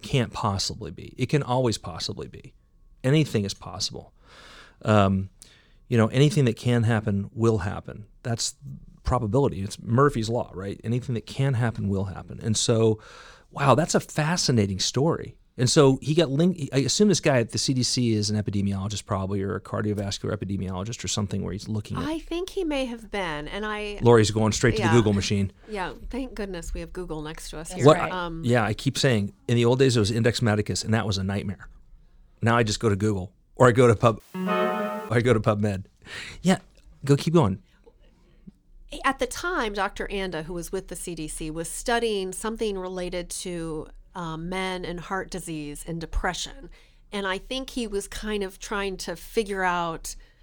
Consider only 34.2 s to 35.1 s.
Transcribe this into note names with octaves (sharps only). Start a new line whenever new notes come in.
F#3
G#3 F#4 A4 C5 D#5
A3
G#3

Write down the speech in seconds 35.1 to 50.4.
I go to PubMed. Yeah, go keep going. at the time, Dr. Anda, who was with the CDC, was studying something related to um, men and heart disease and depression. And I think he was kind of trying to figure out,